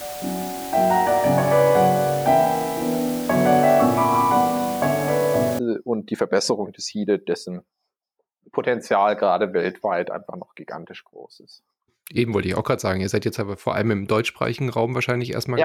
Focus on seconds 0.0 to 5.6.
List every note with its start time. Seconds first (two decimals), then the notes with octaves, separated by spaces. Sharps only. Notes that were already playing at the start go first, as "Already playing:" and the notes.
Already playing: D5 F#5
0.22 F#3 C#4 E4
0.72 F#3 A#3 E4 E5 G5
0.90 F#5 A#5
1.06 D5 F#5
1.24 C#3 F#3 C#4 E4 D5
1.38 C#5
1.51 B4 D5
1.75 C#3 F#3 A#3 D5 F#5
2.26 E3 A#3 C#4 E4 E5 G5
2.77 E3 B3 D4
3.29 D3 F#3 B3 C#5 E5
3.45 D5 F#5
3.63 E5 G5
3.79 A#2 A#3 C#4 E4 C#6 E6
3.97 B5 D6
4.14 B5 D6
4.31 E3 G3 B3 D5 F#5
4.82 D3 A#3 C#4 E4 C#5 E5
5.07 B4 D5
5.34 B2 G3 C#4 E4 C#5 E5